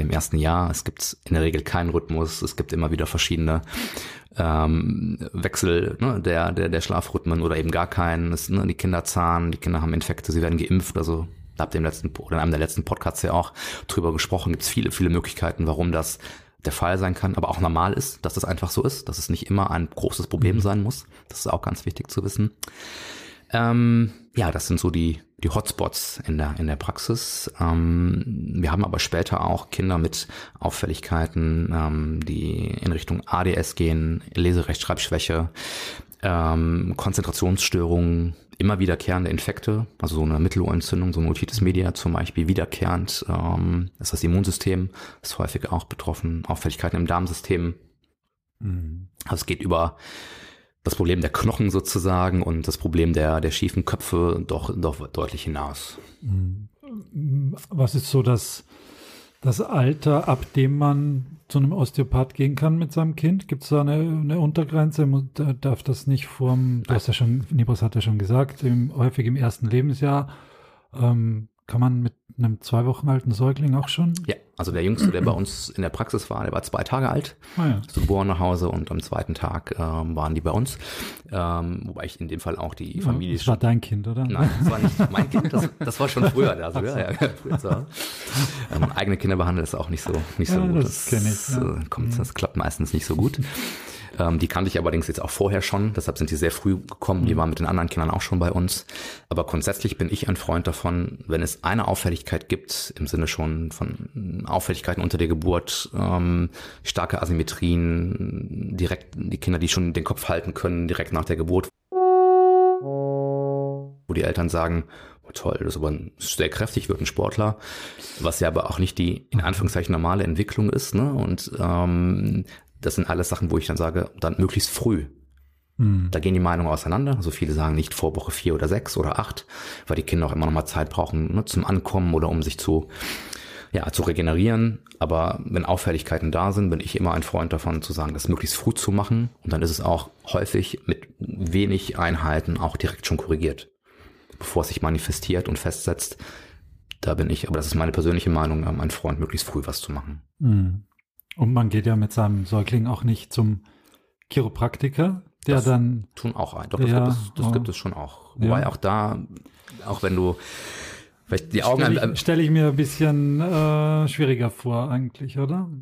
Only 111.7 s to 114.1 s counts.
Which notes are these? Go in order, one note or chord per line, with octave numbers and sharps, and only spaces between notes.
F#4
C#3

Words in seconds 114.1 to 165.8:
wo die Eltern sagen, oh toll, das ist aber sehr kräftig, wird ein Sportler, was ja aber auch nicht die in Anführungszeichen normale Entwicklung ist. Ne? Und ähm, das sind alles Sachen, wo ich dann sage, dann möglichst früh hm. Da gehen die Meinungen auseinander. Also viele sagen nicht vor Woche vier oder sechs oder acht, weil die Kinder auch immer noch mal Zeit brauchen ne, zum Ankommen oder um sich zu, ja, zu regenerieren. Aber wenn Auffälligkeiten da sind, bin ich immer ein Freund davon zu sagen, das möglichst früh zu machen. Und dann ist es auch häufig mit wenig Einheiten auch direkt schon korrigiert, bevor es sich manifestiert und festsetzt. Da bin ich, aber das ist meine persönliche Meinung, ein Freund, möglichst früh was zu machen. Hm. Und man geht ja mit seinem Säugling auch nicht zum Chiropraktiker, der das dann tun auch ein. Doch, das, ja, gibt, es, das oh. gibt es schon auch. Wobei ja. auch da, auch wenn du Vielleicht die Augen stelle ich, stell ich mir ein bisschen äh, schwieriger vor eigentlich, oder?